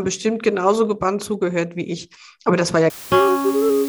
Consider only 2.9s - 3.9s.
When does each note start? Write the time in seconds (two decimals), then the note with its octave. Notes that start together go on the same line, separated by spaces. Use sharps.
3.12 C#4 F#4
3.20 G4
3.28 F#4
3.44 G4
3.54 G#4
3.62 A4
3.70 G#4